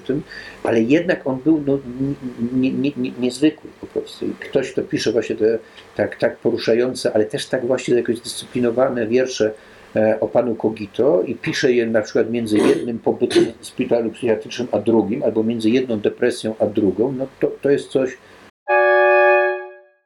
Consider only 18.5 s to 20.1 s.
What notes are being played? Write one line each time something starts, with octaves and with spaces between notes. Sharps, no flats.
F#4 D5 G#5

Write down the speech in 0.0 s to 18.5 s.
tym, ale jednak on był no, nie, nie, nie, niezwykły po prostu. I ktoś, kto pisze właśnie te tak, tak poruszające, ale też tak właśnie jakoś zdyscyplinowane wiersze e, o panu Kogito i pisze je na przykład między jednym pobytem w szpitalu psychiatrycznym a drugim, albo między jedną depresją a drugą, no to, to jest coś